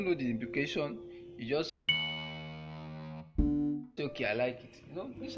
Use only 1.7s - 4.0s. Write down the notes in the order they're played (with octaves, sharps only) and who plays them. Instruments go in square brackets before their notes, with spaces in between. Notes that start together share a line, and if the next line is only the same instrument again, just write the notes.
[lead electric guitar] D#2 [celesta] C#7 F#7
[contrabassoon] D3 [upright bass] B3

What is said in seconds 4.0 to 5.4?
say okay i like it. You know these